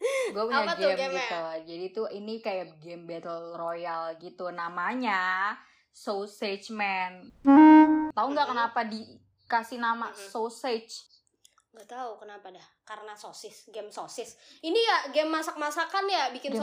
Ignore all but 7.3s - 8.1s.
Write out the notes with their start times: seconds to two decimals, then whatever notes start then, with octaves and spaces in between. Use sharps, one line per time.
7.47 C#4
7.57 D#4